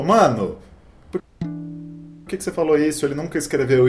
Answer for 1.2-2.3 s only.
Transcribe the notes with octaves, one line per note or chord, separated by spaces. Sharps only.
E3 D4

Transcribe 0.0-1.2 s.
Mano, por